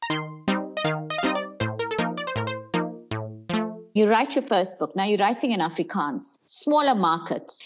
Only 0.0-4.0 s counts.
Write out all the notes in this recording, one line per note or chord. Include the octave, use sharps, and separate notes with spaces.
A#5
D#3 C6
G3 C4 D#4
D#5
D#3 F5
D#5
F5
G3 C4 D#4 D#5
D5
A2 C5
A#4
A4
F3 A#3 D#4 A#4
D5
C5
A2 A#4
C5
F3 A#3 D#4
A2
F3 A3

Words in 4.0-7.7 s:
You write your first book. Now you're writing in Afrikaans, smaller market.